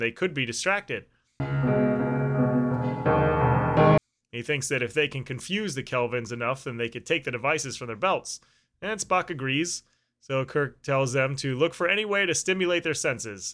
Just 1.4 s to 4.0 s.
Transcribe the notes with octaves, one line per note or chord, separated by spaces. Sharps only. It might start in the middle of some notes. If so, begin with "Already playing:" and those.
Already playing: C#2
B2 G#3
C#2
B2 G#3
E1
D#2 D#3 G#3
E1
D#3 G#3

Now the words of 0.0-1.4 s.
they could be distracted.